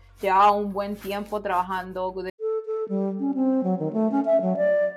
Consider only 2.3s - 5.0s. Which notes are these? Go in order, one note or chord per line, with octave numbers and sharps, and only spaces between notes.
A4
A4
G3
C#4
C4
F#3
D#3
A3
C#4
E5
F#3
D5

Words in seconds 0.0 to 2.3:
llevaba un buen tiempo trabajando de